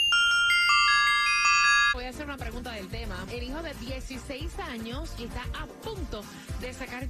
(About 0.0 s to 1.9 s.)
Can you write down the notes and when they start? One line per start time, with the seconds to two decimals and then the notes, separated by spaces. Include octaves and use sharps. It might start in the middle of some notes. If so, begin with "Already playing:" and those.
Already playing: F7
0.12 F6
0.31 F6
0.50 C7
0.69 D6
0.88 G#6
1.07 C7
1.26 D#7
1.45 D6
1.64 G#6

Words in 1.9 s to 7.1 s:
voy a hacer una pregunta del tema, el hijo de 16 años está a punto de sacar